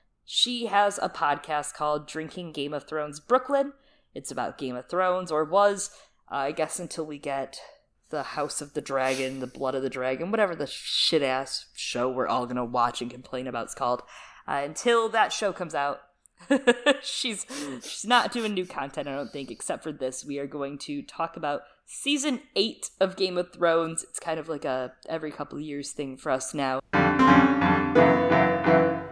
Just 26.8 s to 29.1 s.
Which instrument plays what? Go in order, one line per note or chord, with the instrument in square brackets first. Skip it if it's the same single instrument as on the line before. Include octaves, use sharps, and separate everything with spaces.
[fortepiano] F2 D3 G3
C4
F2 D3 G3 C#4
F2 D3 G3
F#2 C#3 E3 B3
F#2 C#3 E3
F#2 C#3 E3